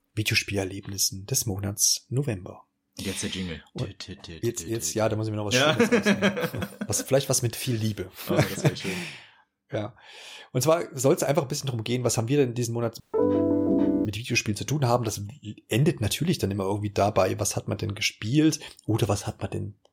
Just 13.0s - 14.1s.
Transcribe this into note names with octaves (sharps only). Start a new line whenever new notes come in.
A4
G2 D3 G3 B3 B4
E4
D4
C#2 C#3 G3 B3 E4
D4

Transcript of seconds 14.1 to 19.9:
mit Videospielen zu tun haben. Das endet natürlich dann immer irgendwie dabei, was hat man denn gespielt oder was hat man denn